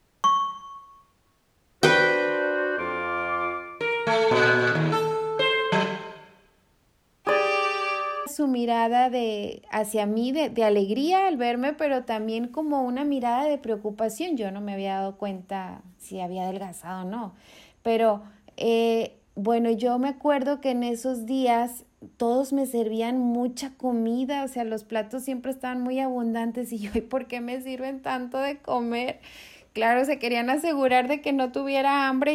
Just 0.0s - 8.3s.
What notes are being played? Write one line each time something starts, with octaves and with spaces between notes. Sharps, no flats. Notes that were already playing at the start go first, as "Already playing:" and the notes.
C#6
D4 F#4 B4 C5 G5
F2 F4 D6
A#4
A3
A#2
D#2
A4
C5
F#3
G4 G#4 D5 D6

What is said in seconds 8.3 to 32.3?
su mirada de hacia mí de, de, alegría al verme, pero también como una mirada de preocupación. Yo no me había dado cuenta si había adelgazado o no. Pero eh, bueno, yo me acuerdo que en esos días todos me servían mucha comida, o sea, los platos siempre estaban muy abundantes y yo, ¿y por qué me sirven tanto de comer? Claro, se querían asegurar de que no tuviera hambre